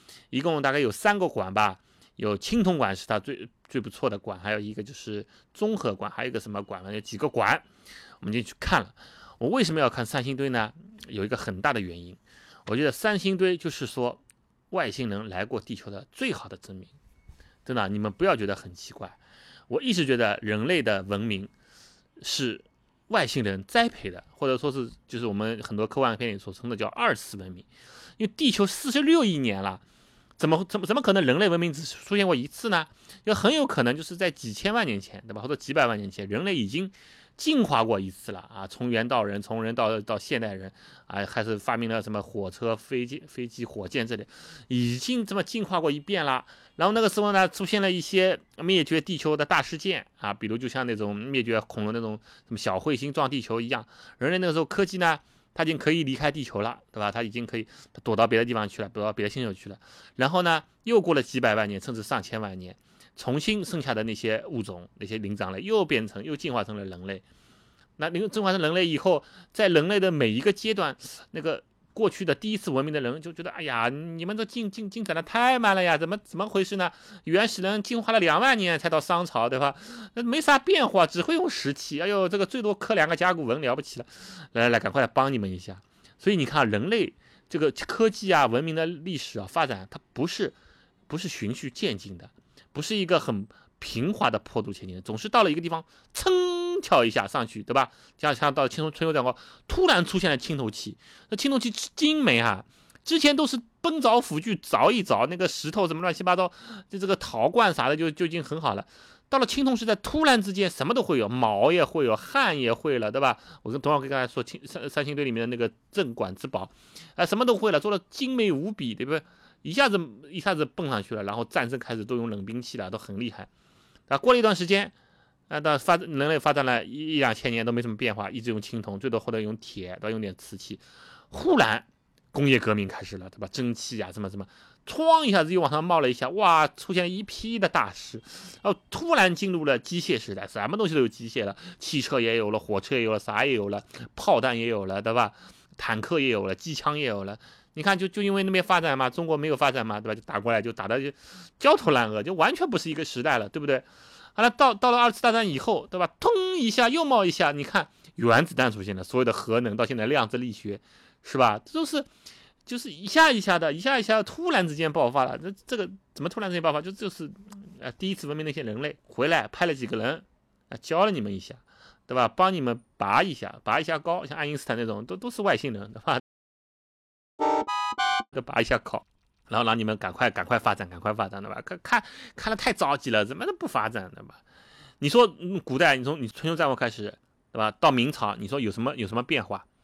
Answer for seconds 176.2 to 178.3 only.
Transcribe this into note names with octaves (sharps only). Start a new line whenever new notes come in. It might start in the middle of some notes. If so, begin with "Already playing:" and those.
D4 D#4 G4 A4 A#4
G#5 B5 D#6
F#5 G5 C6 D6 F#6